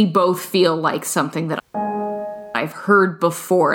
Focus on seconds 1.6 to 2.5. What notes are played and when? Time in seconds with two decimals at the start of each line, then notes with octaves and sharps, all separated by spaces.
1.74 G#3 D#5 G#5